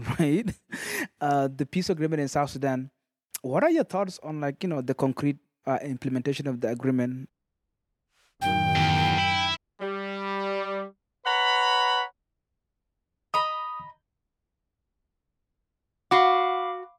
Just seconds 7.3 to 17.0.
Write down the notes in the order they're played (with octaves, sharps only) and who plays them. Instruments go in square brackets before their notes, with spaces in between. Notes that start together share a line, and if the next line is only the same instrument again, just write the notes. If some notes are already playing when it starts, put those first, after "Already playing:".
[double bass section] F#2 A2 D#3 [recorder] G5
[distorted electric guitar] E2
E4
[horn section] G3
B4 C#5 F#5 A#5 B5
[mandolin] D#5 A#5 B5 [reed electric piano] D#6
[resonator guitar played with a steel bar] F#4 F#5 [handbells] F5 B5 D6